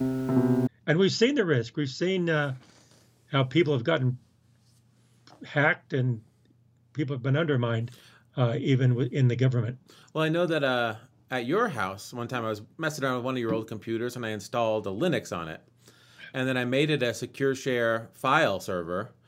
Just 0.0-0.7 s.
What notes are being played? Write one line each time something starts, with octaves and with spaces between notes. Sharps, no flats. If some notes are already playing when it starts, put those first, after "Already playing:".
Already playing: C3
C3
B2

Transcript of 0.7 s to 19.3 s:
and we've seen the risk. We've seen uh, how people have gotten hacked and people have been undermined, uh, even in the government. Well, I know that uh, at your house, one time I was messing around with one of your old computers and I installed a Linux on it. And then I made it a secure share file server